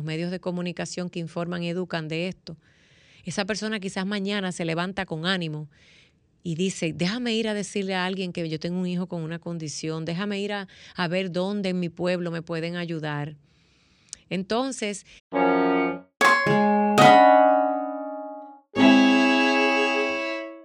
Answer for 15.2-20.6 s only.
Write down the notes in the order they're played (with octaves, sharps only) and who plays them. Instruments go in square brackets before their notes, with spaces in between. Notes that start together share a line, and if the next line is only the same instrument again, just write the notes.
[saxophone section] F#2 F3 C#4
[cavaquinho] C#5 C6
[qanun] G#3
[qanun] C#4 D4 F#5 [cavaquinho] D#5 B5
[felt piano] G#3 C4 [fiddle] E4 C#5 [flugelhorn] G#4